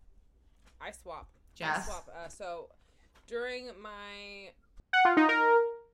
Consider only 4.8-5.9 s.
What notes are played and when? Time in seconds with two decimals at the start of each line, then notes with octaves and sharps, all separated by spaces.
4.93 F#5
5.05 F4
5.17 D#4
5.29 A#4